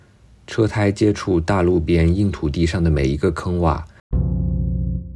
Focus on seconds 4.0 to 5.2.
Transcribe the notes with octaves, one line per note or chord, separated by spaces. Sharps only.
B1 F2 C#3